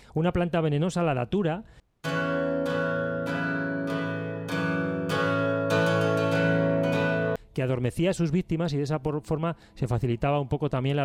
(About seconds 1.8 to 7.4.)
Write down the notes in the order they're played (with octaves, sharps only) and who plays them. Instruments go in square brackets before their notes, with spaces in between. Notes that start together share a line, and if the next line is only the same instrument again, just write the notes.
[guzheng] E2 E3 C#4
A2 E3 C#4
F#2 C#3 E3 E4
A2 E3
F#2 E3
A2 E3 C#4
A2 E3 A3
C#4
C#4
A3
E2 E3 F#3
B3
A2 E3 A3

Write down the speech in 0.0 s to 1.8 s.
una planta venenosa, la datura,